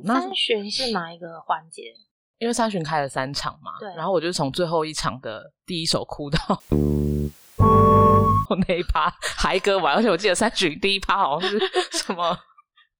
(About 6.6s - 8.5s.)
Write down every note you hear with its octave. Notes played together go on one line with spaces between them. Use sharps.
D2
G#1 G2 B2 G3 A3 A4 C#6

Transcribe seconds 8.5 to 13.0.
那一趴嗨歌完，而且我记得三巡第一趴好像是什么